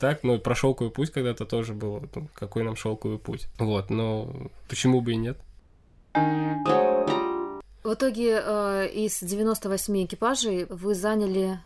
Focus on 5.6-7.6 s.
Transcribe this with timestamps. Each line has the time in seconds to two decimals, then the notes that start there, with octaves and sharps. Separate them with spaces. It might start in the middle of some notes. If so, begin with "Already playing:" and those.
6.15 D#3 D4 D#4 G#5 G6
6.66 F#3 G#3 A3 C5 D#6
7.07 G3 F4 A#5